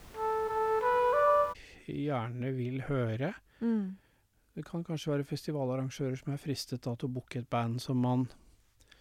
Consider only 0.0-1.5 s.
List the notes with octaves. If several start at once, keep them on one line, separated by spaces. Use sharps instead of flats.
A4
A4
B4
D5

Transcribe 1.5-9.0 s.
gjerne vil høre. Mm. Det kan kanskje være festivalarrangører som er fristet da til å booke et band som man